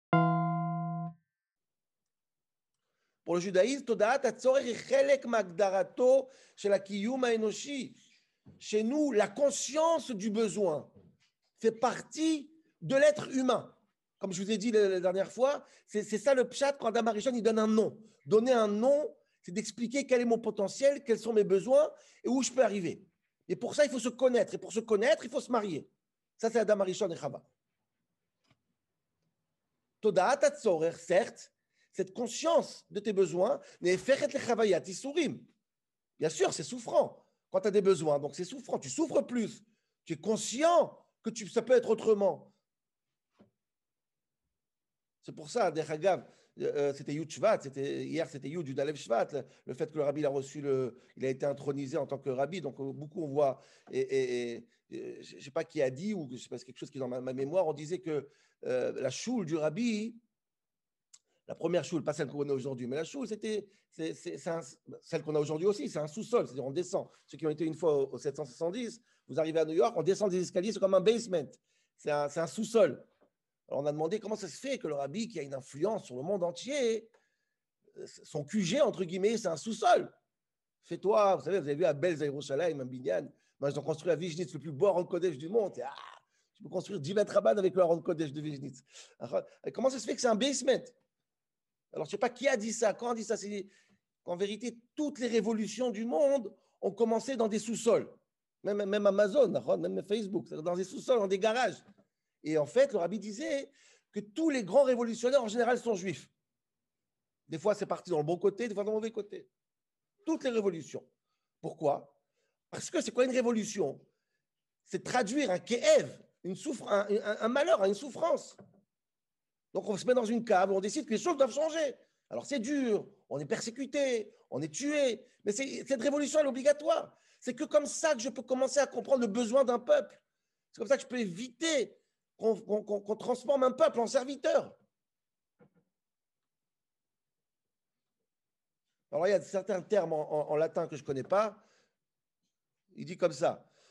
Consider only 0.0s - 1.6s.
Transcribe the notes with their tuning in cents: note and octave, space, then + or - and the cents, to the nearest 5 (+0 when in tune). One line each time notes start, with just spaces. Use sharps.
E3 +0 F5 +0 C6 -30